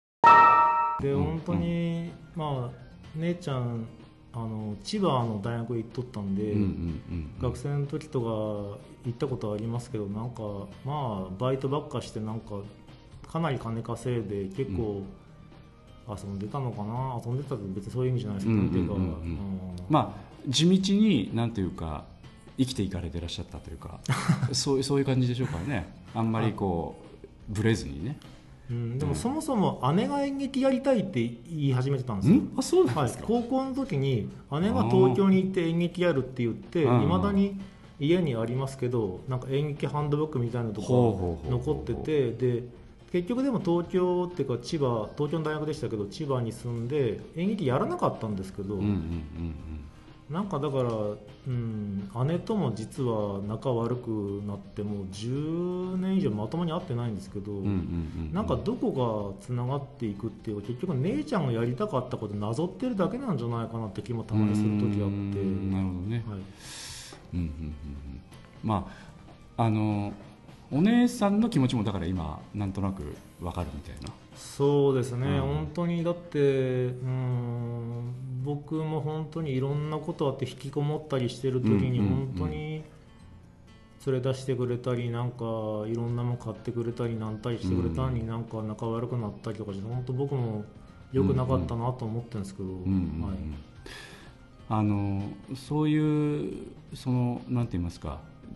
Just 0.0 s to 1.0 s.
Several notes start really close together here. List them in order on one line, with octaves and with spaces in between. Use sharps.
A#5 E6 D6